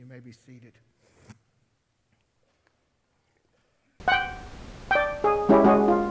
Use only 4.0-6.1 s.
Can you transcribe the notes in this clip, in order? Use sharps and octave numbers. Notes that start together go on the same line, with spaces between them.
F#5 G5
D5 G5
G#4
G#3 C#4 E4 G4
G#3 C#4 F#4 G#4
F4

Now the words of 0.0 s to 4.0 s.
You may be seated.